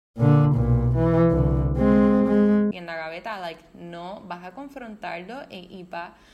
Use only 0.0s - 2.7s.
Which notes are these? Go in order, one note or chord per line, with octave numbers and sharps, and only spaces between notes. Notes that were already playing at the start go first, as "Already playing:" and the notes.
A#2 D3
B1 A#2
E3
C2 D3
G#3 C4
G#3